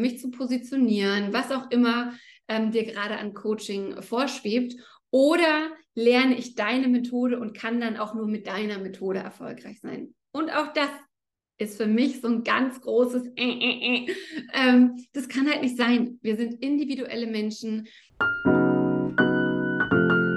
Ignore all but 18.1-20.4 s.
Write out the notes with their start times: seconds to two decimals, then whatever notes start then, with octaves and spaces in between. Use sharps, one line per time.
18.21 F6
18.45 C#3 F#3 B3 D#4
19.18 C#3 F#3 B3 D#4 F#6
19.80 F#6
19.91 C3 F3 A3 F6
20.10 F6